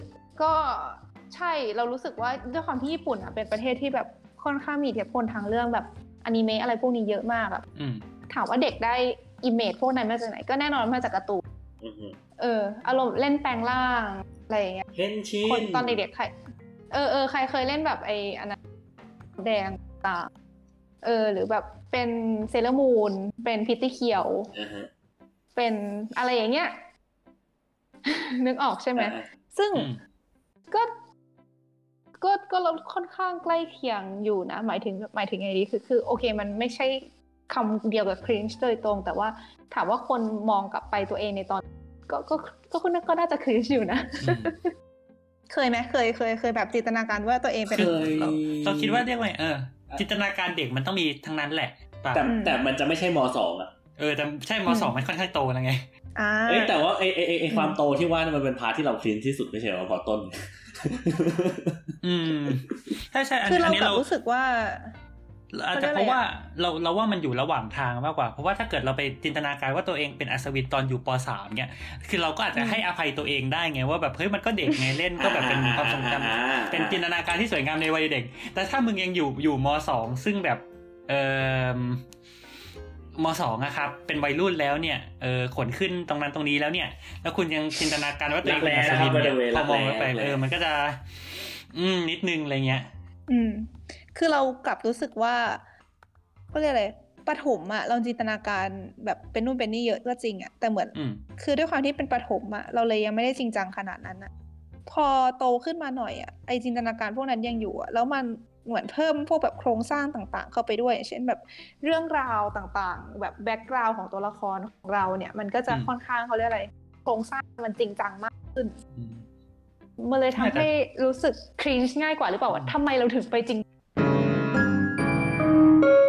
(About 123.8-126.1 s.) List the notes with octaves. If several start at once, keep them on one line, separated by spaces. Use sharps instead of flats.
G2 C#3 E3 G#3 A3
D1 G2 C4 F6 G#6
D#1 C2 A2 C#3 E3 D7
D#4
C#5 F6